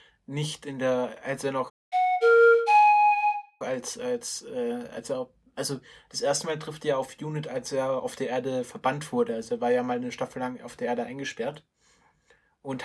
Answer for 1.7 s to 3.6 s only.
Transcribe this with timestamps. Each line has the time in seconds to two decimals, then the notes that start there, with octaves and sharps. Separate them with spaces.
1.93 F#5
2.21 A#4
2.67 G#5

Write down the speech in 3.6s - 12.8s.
als, als, äh, als er, also das erste Mal trifft er auf Unit, als er auf der Erde verbannt wurde. Also er war ja mal eine Staffel lang auf der Erde eingesperrt und